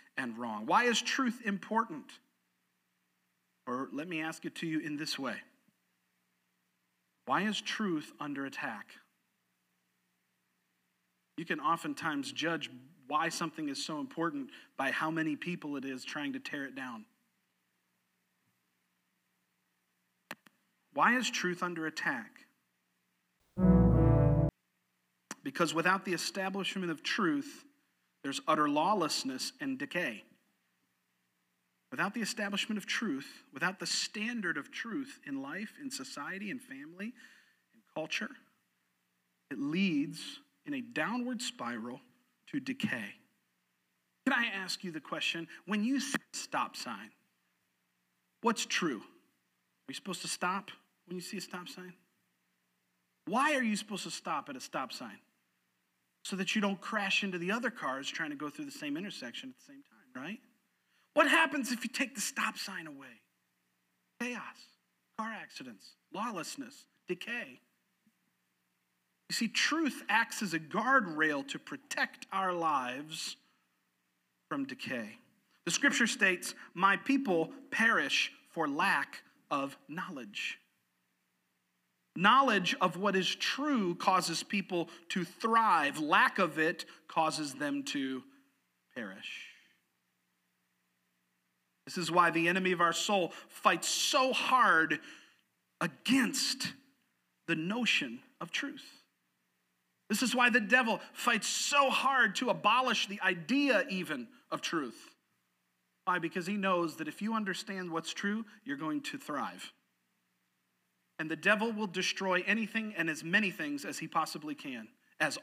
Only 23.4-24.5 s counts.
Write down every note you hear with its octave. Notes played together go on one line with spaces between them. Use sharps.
B1 A#2 E3 F#3
D3 E3